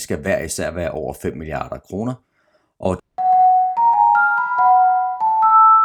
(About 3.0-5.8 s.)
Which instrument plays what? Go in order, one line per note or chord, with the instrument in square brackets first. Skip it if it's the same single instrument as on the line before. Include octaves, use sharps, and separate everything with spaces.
[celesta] F#5
F#5
A#5
G#5
F6
B5
F#5
A5
E6